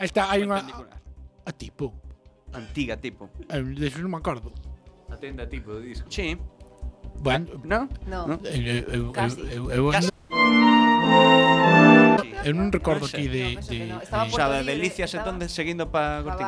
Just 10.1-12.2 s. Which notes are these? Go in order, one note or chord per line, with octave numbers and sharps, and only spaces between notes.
E3 A#3 D4 C6
A#5
E3 A3 C4 A#5
E3 G3 A#3 D4 A5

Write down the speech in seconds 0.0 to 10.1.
Está, hai unha... A tipo. Antiga tipo. Eh, de eso non me acordo. A tenda tipo de disco. Sí. Bueno, no? No. no. Eu, eu, eu, eu, Casi.